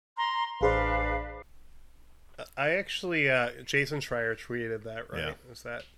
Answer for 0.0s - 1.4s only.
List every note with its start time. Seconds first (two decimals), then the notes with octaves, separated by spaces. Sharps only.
0.17 A#5 C6
0.61 A1 D4 G#4 B4 C5 F5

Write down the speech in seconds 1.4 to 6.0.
I actually, uh, Jason Schreier tweeted that, right? Yeah. Was that?